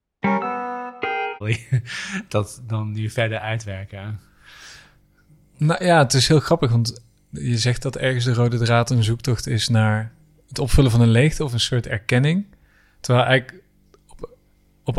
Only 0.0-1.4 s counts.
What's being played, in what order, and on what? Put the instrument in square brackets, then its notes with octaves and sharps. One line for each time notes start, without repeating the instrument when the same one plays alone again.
[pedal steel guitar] G3 [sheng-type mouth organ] C#4 A#4
[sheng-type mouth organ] B3 [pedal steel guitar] E6
[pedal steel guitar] G#4 A#4 [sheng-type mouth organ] G5